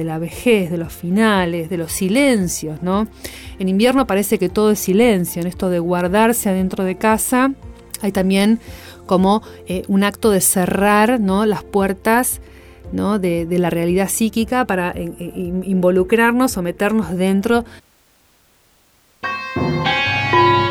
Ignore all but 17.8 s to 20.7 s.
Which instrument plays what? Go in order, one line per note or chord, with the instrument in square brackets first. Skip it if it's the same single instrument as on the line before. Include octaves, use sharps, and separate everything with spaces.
[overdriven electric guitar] C5 [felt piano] C#6 G6 A#6
[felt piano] D#1 B1 F2
[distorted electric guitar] C#4 [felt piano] G5 G6
[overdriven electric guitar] C2 G#2
[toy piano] F4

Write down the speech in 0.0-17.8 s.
la vejez, de los finales, de los silencios, ¿no? En invierno parece que todo es silencio, en esto de guardarse adentro de casa, hay también como eh, un acto de cerrar, ¿no? Las puertas de, la realidad psíquica para involucrarnos o meternos dentro